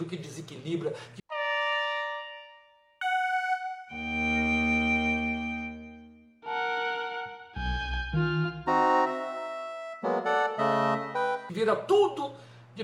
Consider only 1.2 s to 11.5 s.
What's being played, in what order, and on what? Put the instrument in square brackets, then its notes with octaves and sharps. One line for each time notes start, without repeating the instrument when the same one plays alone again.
[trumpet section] D5 A#5
[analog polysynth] F#5
[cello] D#2 G5
[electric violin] A#4 F#5 [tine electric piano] A5
[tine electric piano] B1 [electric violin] G#5 G6
[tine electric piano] D#3 [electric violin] F4 F6
[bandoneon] C4 D#4 F#4 A#5
E5
F#3 G#3 A#3 B3
A4 D5 F#5
C#3 A3 D#5 E5
B4 G5